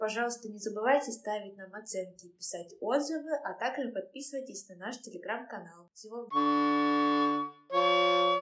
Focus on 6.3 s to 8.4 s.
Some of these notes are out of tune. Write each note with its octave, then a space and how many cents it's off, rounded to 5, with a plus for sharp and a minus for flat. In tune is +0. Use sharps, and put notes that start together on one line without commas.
D3 -5 C#6 +25
F3 +20 C#5 +35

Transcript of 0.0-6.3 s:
Пожалуйста, не забывайте ставить нам оценки писать отзывы, а также подписывайтесь на наш телеграм-канал. Всего вам